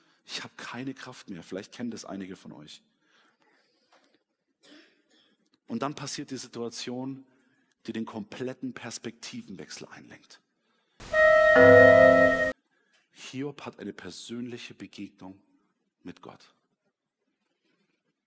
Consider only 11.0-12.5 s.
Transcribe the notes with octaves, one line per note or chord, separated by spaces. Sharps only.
D#5 E5
F2 G#2 C4 B4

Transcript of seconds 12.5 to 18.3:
Hiob hat eine persönliche Begegnung mit Gott.